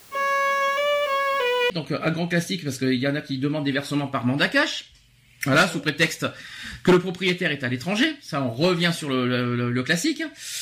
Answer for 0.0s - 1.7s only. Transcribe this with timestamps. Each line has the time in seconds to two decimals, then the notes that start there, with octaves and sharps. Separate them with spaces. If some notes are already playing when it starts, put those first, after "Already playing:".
0.15 C#5
0.77 D5
1.08 C#5
1.39 B4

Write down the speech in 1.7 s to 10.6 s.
Donc euh, un grand classique parce qu'il y en a qui demandent des versements par mandat cash. Voilà, sous prétexte que le propriétaire est à l'étranger. Ça, on revient sur le classique.